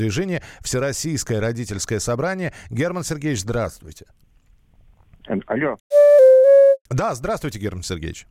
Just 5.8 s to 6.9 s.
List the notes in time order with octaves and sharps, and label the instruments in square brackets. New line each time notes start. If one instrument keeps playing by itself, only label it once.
[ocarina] D5
C5
C#5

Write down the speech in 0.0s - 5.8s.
движения «Всероссийское родительское собрание». Герман Сергеевич, здравствуйте. Алло.